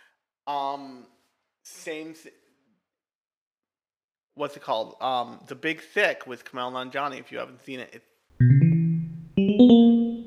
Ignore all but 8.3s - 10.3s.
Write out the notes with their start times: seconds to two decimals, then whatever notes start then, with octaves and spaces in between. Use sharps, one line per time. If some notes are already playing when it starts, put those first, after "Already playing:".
8.40 B2
8.50 C#3
8.62 E3
8.72 E3
9.37 G3
9.49 G#3
9.59 B3
9.69 A#3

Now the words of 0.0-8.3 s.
um same th- what's it called? Um, The Big Sick with Kamal Nanjiani. If you haven't seen it, it's